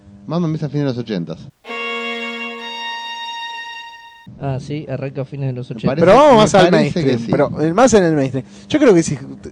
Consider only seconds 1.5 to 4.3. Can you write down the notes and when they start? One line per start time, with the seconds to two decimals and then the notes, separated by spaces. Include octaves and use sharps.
1.65 A#3 C#5
2.60 A#5